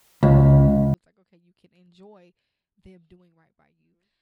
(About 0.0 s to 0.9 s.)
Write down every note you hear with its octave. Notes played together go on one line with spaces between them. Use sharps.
C#2